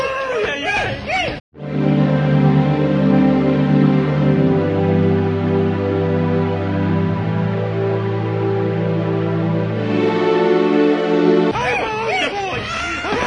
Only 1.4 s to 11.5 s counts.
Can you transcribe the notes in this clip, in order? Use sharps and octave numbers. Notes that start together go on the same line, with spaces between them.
D#2 D3 G3 C4
G2 E3 G3 B3
A2 E3 G3
F3 A3 D4 F#4 A4